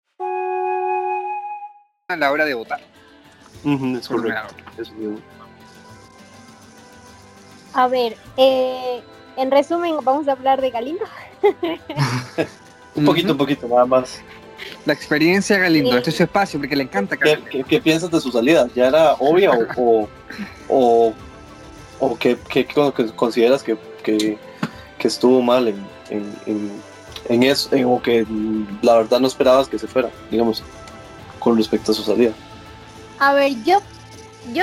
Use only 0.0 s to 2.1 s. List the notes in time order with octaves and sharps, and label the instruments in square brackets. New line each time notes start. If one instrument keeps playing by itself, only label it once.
[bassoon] F#4 [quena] G#5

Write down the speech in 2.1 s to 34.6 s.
a la hora de votar. Ujú, es correcto. eso mismo. A ver, eh, en resumen, vamos a hablar de Galindo. Un poquito, un poquito, nada más. La experiencia de Galindo, Sí. este es su espacio porque le encanta ¿Qué, Galindo. qué, qué piensas de su salida? ¿Ya era obvia o, o, o, o qué, qué consideras que, que, que estuvo mal en, en, en, en eso? en- o que la verdad no esperabas que se fuera, digamos, con respecto a su salida. A ver, yo, yo